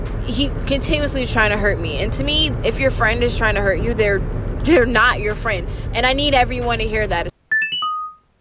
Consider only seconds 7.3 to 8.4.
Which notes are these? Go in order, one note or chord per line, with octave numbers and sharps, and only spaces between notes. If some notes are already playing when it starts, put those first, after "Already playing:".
A6
E7
F#7
D#6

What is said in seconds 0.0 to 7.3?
he continuously trying to hurt me. And to me, if your friend is trying to hurt you, they're they're not your friend. And I need everyone to hear that.